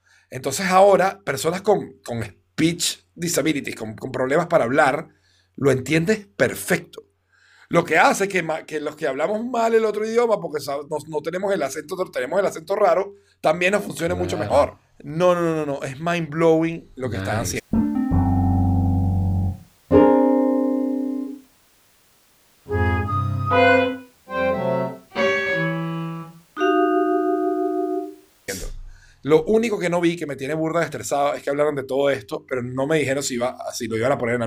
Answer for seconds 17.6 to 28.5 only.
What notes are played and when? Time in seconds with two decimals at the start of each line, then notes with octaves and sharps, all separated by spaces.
17.73 A3 A#3 D4
17.95 C4
18.11 E1 F#2 E3
19.91 C4 D4 G#4 A#4
22.68 F2 G#2 G#4
23.05 G2 C3 D#6
23.52 C4 B4 C5 F5 F#6
24.29 F2 G3 C5 G5
24.53 C3 F#3 A3 E5
25.13 G4 C#5
25.54 E3
26.57 D#4 F#4 G4 F5